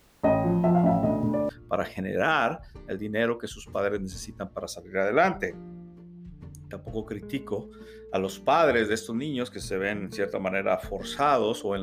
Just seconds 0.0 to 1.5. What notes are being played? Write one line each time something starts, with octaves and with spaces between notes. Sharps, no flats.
A1 D#5
F3
F3 E5
F5
A1 E5
D2 D#5
D2
D5